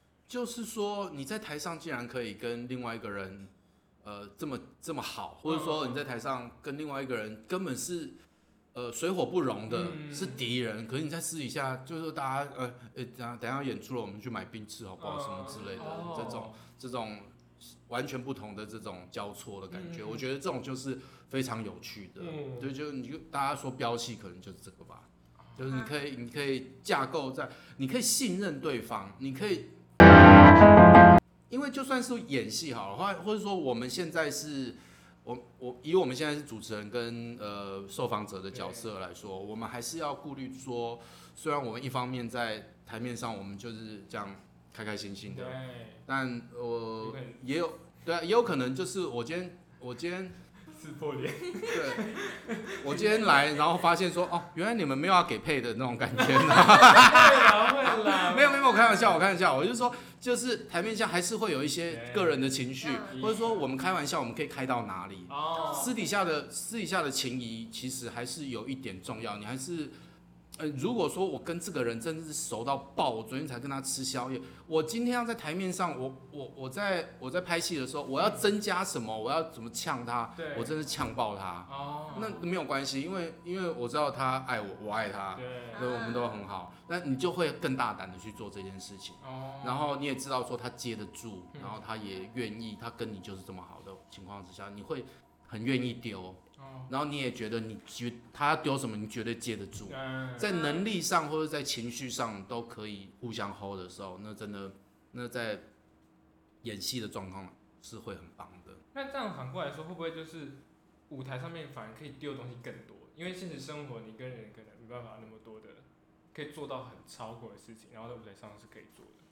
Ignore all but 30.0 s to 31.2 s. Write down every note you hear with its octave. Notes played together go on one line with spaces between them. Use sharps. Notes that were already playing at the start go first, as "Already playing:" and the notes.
Already playing: F2 E3 G3
G2
G2
E4
G#3
F3
F3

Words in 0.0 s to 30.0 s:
就是说你在台上竟然可以跟另外一个人，呃，这么这么好，或者说你在台上跟另外一个人根本是。呃，水火不容的、嗯是敌人，可是你在私底下就是大家呃呃，等下等下演出了，我们去买冰吃好不好？什么之类的，哦这种这种完全不同的这种交错的感觉，嗯我觉得这种就是非常有趣的。嗯对，就你就大家说标戏，可能就是这个吧，就是你可以你可以架构在，你可以信任对方，你可以，